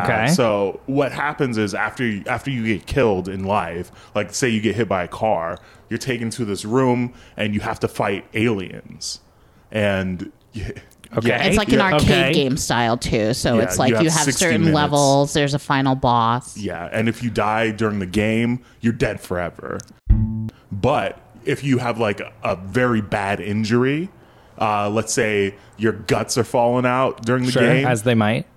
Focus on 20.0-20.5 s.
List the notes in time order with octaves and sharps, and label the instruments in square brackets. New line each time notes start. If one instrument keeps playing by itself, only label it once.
[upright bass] A2